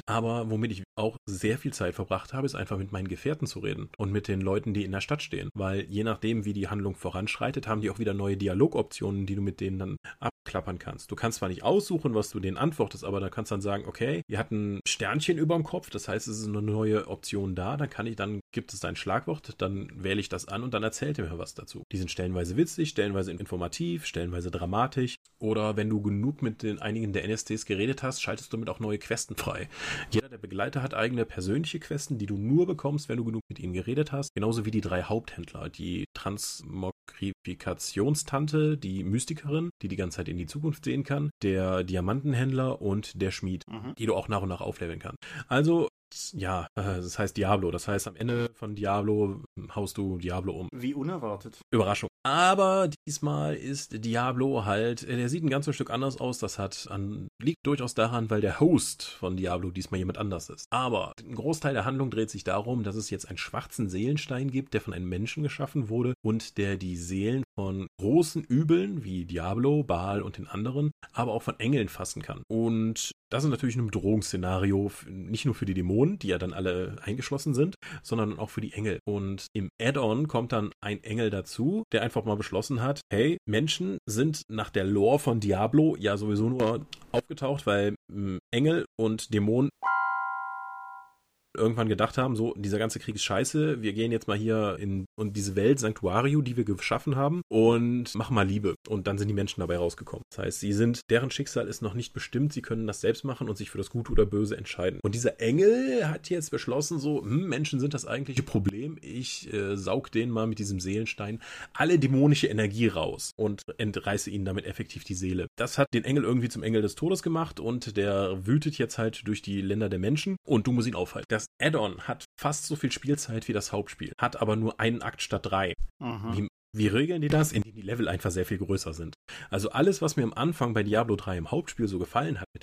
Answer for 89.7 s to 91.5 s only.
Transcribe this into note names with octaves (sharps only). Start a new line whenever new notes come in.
G5 B5 C6 F6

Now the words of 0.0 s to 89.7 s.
Aber womit ich auch sehr viel Zeit verbracht habe, ist einfach mit meinen Gefährten zu reden und mit den Leuten, die in der Stadt stehen. Weil je nachdem, wie die Handlung voranschreitet, haben die auch wieder neue Dialogoptionen, die du mit denen dann klappern kannst. Du kannst zwar nicht aussuchen, was du denen antwortest, aber da kannst dann sagen, okay, wir hatten Sternchen über dem Kopf, das heißt, es ist eine neue Option da, dann kann ich, dann gibt es dein Schlagwort, dann wähle ich das an und dann erzählt er mir was dazu. Die sind stellenweise witzig, stellenweise informativ, stellenweise dramatisch oder wenn du genug mit den einigen der NSTs geredet hast, schaltest du damit auch neue Questen frei. Jeder der Begleiter hat eigene persönliche Questen, die du nur bekommst, wenn du genug mit ihnen geredet hast, genauso wie die drei Haupthändler, die Transmogrifiktionstante, die Mystikerin, die die ganze Zeit in die Zukunft sehen kann, der Diamantenhändler und der Schmied, mhm. die du auch nach und nach aufleveln kannst. Also ja, äh, das heißt Diablo. Das heißt, am Ende von Diablo haust du Diablo um. Wie unerwartet. Überraschung. Aber diesmal ist Diablo halt, äh, der sieht ein ganzes Stück anders aus. Das hat an, liegt durchaus daran, weil der Host von Diablo diesmal jemand anders ist. Aber ein Großteil der Handlung dreht sich darum, dass es jetzt einen schwarzen Seelenstein gibt, der von einem Menschen geschaffen wurde und der die Seelen von großen Übeln wie Diablo, Baal und den anderen, aber auch von Engeln fassen kann. Und das ist natürlich ein Bedrohungsszenario, nicht nur für die Dämonen, die ja dann alle eingeschlossen sind, sondern auch für die Engel. Und im Add-on kommt dann ein Engel dazu, der einfach mal beschlossen hat, hey, Menschen sind nach der Lore von Diablo ja sowieso nur aufgetaucht, weil hm, Engel und Dämonen